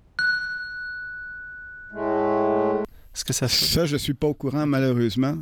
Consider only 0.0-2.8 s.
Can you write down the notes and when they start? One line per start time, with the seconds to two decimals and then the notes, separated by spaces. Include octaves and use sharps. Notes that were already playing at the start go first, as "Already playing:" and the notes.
0.19 F#6
1.92 A2 G#3 A3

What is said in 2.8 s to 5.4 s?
Est-ce que ça se Ça, je suis pas au courant, malheureusement.